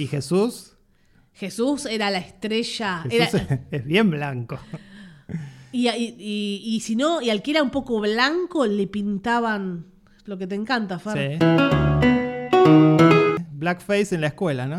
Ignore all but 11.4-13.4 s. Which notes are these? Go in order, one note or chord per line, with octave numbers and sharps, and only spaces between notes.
E3
C#4
D2
B3
F#4
D#3
E3
G#4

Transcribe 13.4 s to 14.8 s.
Sí, blackface en la escuela, ¿no?